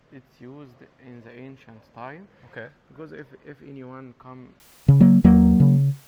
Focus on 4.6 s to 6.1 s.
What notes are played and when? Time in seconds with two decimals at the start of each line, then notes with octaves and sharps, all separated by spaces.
4.88 C#3
5.00 F#3 A#3
5.24 D#2 F#3 A#3
5.60 C#3